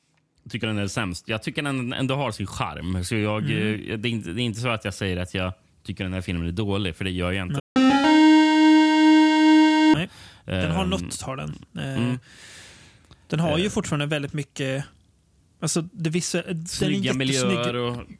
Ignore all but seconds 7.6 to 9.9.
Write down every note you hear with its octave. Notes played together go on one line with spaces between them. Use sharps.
C4
C#4
D#4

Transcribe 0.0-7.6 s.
tycker den är sämst. Jag tycker den ändå har sin charm. Så jag, Mm. eh, det, är inte, det är inte så att jag säger att jag tycker den här filmen är dålig, för det gör jag inte.